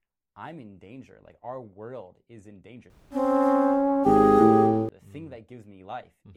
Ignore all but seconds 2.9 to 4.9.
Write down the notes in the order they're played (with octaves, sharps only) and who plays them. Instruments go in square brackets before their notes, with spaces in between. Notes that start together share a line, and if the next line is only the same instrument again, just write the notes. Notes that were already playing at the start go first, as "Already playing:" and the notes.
[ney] C4 [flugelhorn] C#4
[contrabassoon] G#1 [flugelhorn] G4 [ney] G#4
[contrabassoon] A2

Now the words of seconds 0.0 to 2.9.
I'm in danger. Like our world is in danger.